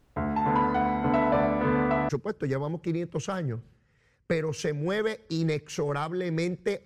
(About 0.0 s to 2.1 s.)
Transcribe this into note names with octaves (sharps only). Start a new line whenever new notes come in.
D2
A5
D3 B3
B5
D2 F#5
D3 B3
E5
D2 D5
D3 B3
E5